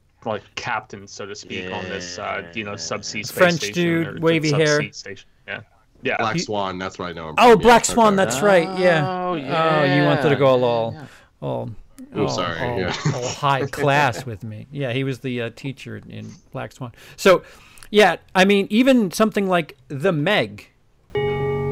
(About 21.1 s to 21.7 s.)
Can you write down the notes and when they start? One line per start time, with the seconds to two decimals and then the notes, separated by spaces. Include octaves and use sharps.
21.15 F#1 G#4
21.39 F#1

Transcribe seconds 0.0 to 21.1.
like captain, so to speak, on this uh, you know subsea space French station dude, wavy hair. Station. Yeah, yeah. Black He- Swan. That's what I know. Him Oh, from, yeah, Black Swan, okay. that's right. Yeah. Oh, Oh, you wanted to go all all all, Oh, all- sorry, all- yeah. all high class with me. Yeah, he was the uh, teacher in Black Swan. So, yeah, I mean, even something like The Meg